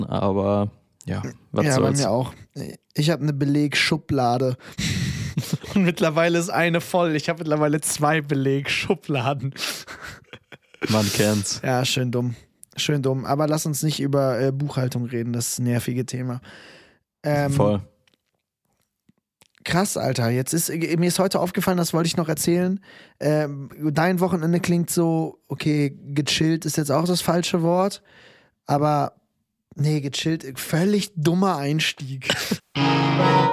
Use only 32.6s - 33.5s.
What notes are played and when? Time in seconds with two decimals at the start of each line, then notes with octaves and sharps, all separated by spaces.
32.77 C#3 E3 G#4 A#4
33.18 F#3 A#4 B4